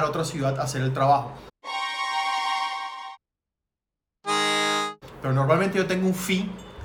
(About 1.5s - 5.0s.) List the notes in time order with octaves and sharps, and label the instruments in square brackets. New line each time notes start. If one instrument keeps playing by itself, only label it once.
[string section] G5 A#5 C6 C#6
[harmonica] D#3 G#3 G#4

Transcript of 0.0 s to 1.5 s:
a otra ciudad a hacer el trabajo.